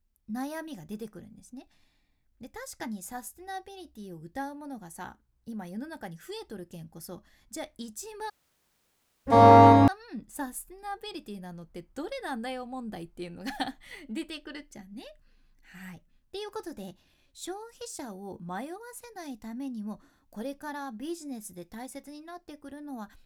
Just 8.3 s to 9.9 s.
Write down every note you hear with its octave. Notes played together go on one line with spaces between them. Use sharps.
G#2 A#3 C#4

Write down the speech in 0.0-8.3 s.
悩みが出てくるんですね。で確かにサステナビリティを謳うものがさ今世の中に増えとるけんこそじゃあ一